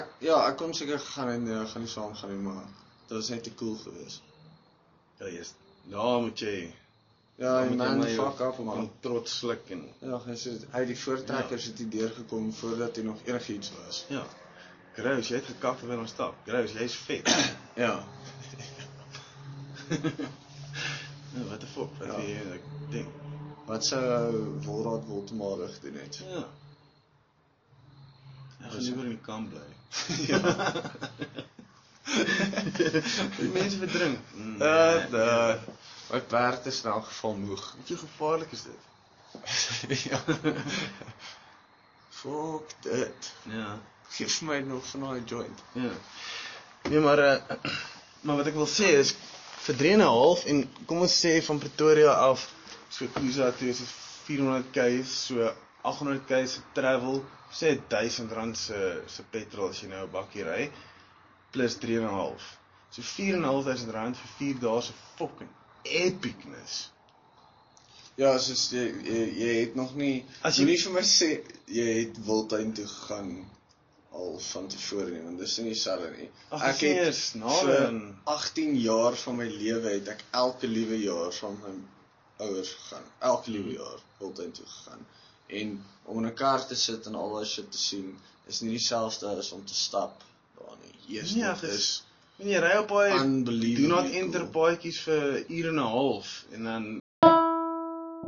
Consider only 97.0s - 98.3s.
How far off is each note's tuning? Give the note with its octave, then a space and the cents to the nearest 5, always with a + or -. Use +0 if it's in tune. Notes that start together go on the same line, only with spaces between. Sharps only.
E4 -10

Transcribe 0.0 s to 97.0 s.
ek ja, ek kon seker gegaan en nee, ek gaan nie saam gaan nie, maar dit was net te cool geweest. Ja, yes. Nou moet jy Ja, dan die moet jy man maar jou fuck up man. fucking trots sluk en Ja, hy sê hy die voortrekkers het hier deurgekom voordat hy nog enigiets was. ja. Gross, jy het gekap terwyl ons stap. Gross, jy's vet. Ja. Ja, wat 'n fuck, wat Ja. jy ek dink. Wat sou Wolraad Woltemarig doen het? Ja. Ek gaan liewer in die kamp bly. ja. Die mense verdrink. Mm, Uh, nee, uh, my perd is in elk geval moeg. Hoe gevaarlik is dit? ja. Fuck dit. Ja. Geef my nog van daai joint. Ja. Nee, maar uh, maar wat ek wil sê is vir 3 en 'n half en kom ons sê van Pretoria af so Kuza toe is dit 400 km, so 800 km se travel, sê 1000 rand se se petrol as jy nou 'n bakkie ry plus 3 en 'n half. So 4 en 'n half duisend rand vir 4 dae se fucking epicness. Ja, soos jy jy, jy het nog nie As jy- nie vir my sê jy het Wildtuin toe gegaan al van tevore nie, want dis nie dieselfde nie. Ag, ek nie het vir aan- 18 jaar van my lewe het ek elke liewe jaar met my ouers gegaan. Elke Hmm. liewe jaar Wildtuin toe gegaan. En om in 'n kar te sit en al daai shit te sien is nie dieselfde as om te stap daar nie. Jesus, Nee, ag, dit is En jy ry op Unbelievably do not cool. enter paadjies vir ure en 'n half en dan